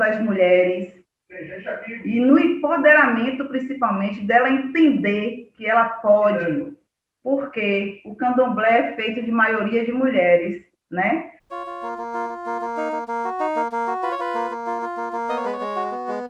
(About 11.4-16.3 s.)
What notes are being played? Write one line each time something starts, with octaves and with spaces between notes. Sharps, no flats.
F4 C#5
F4
A#3
A#3
F4
F4
A#3
A#3
D#4
A#3
A#3
F#4
D#4
A#3
A#3
F#4
F4 B4
C#5
F4 B4
A#3
A#3
F4
F4
A#3
A#3
B3 D#5
C#5
G#3 B4
C#5
G#3
F#4
B3
G#3